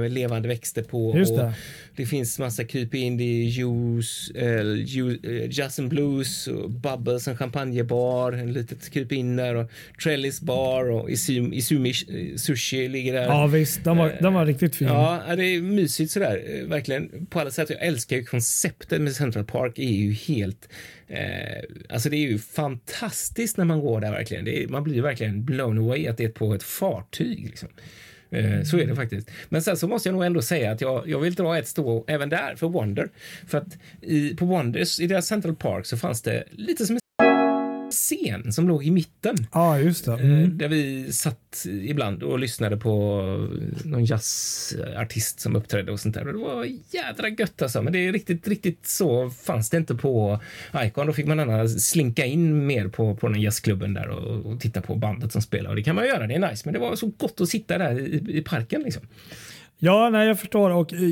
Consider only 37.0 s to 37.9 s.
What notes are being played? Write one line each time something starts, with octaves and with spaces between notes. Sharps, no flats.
A#3 C#4 F#4 E5 G#5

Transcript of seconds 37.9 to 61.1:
scen som låg i mitten. Ja, just det. Eh, Mm. Där vi satt ibland och lyssnade på någon jazzartist som uppträdde och sånt där. Och det var jädra gött alltså. Men det är riktigt, riktigt så fanns det inte på Icon. Då fick man gärna slinka in mer på, på den jazzklubben där och, och titta på bandet som spelar. Och det kan man göra, det är nice. Men det var så gott att sitta där i, i parken liksom. Ja, nej, jag förstår. Och